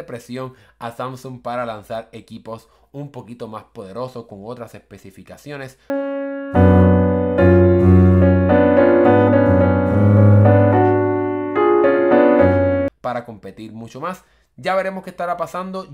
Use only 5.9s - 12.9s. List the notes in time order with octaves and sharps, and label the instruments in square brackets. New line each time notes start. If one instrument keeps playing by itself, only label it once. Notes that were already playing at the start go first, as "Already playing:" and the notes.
Already playing: [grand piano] C#4
[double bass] F#2 [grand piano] B3 D4
[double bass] F#2 [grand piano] C#4 F4
[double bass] F#2
[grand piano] C#4
B3 D4
C#4 F4
[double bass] G#2 [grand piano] B3 D4
[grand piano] B3
C#4
[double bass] F#2
[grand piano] C#4
[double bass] G#2
[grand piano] C#4
B3 D4
D4 F#4
F4 G#4
C#4 F4
B3 D4
[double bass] F#2 [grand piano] C#4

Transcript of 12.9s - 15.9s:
para competir mucho más. Ya veremos qué estará pasando.